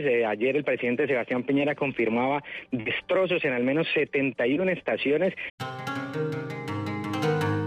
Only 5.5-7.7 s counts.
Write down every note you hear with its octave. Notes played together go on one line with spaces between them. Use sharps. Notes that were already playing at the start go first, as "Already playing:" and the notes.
C3 C4
G#3
C#4
C3
D#3
C3
G#3
G#2
G#3
G#2
C4
D#3 B3
G#2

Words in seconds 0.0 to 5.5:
Eh, ayer el presidente Sebastián Piñera confirmaba destrozos en al menos 71 estaciones.